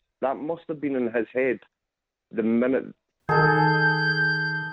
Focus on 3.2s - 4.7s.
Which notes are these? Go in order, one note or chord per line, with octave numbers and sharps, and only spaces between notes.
D#3 G#4 A4 G6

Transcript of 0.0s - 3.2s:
That must have been in his head the minute